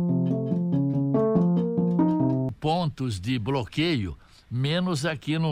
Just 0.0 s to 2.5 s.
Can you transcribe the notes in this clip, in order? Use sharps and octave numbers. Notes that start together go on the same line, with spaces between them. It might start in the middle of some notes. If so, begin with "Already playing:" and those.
Already playing: F3
C3
A3
F3
C#3
C#3
A3
F3
A#3
F3
D#4
C3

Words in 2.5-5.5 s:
pontos de bloqueio, menos aqui no